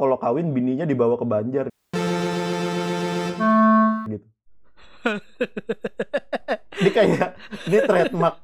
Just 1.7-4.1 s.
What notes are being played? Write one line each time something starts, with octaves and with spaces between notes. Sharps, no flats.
F3 A4
A3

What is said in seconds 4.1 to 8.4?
gitu. Ini kayak ini trademark